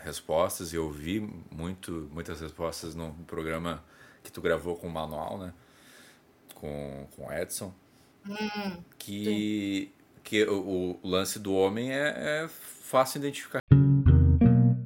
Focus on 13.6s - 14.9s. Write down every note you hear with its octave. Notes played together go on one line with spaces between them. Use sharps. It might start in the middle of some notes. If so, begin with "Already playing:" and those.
D2 C#3 F#3
E2 C3 D#3
B2 F#3 A#3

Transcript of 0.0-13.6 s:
respostas, eu vi muito, muitas respostas no programa que tu gravou com o Manual, né? Com, com o Edson. Hum, que sim Porque o, o lance do homem é, é fácil identificar